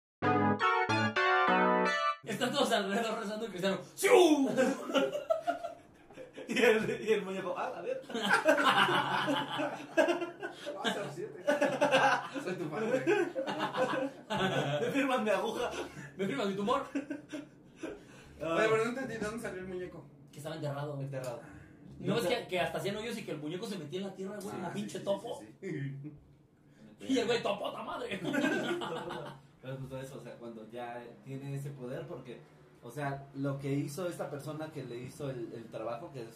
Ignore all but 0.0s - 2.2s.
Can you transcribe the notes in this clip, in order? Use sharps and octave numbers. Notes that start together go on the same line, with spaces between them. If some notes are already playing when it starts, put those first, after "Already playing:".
G#2 D3 B3 G#4
F#4 A4 A#4 C#6
A2 D4 G#5 D6 F6
F#4 C5 D5 F5 F#5 A5
F#3 B3 D#4 A4 B4
D5 E5 F#6 B6 C#7